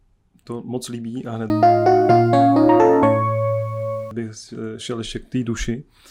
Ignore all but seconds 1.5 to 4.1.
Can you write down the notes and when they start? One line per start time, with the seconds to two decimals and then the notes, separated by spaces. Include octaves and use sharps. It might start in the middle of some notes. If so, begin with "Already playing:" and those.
Already playing: A2 D#4 D#5
1.63 F4 F5
1.86 F#4 F#5
2.09 A#2 F4 F5
2.33 C#4 C#5
2.56 D#4 D#5
2.69 A#5
2.80 A4 A5
3.02 A2 C#5 C#6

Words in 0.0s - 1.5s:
to moc líbí a hned